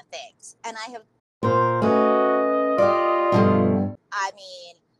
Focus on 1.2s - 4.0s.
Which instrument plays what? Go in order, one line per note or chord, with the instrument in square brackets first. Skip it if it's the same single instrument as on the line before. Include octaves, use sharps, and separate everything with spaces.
[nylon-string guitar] A#2 [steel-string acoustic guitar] A#4 F5 [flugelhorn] C5
[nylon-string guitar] A3 [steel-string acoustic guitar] C#4 B4 [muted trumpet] F#4 [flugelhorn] D#5
[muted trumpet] F4 [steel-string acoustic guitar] G4 D5
[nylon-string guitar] G2 G3 [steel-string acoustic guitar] B2 F3 A3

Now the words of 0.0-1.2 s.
of things. And I have,